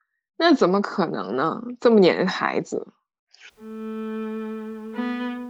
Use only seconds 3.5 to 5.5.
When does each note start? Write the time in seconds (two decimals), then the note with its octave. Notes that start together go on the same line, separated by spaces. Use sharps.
3.62 A3
4.95 B3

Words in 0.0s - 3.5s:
那怎么可能呢？这么黏孩子，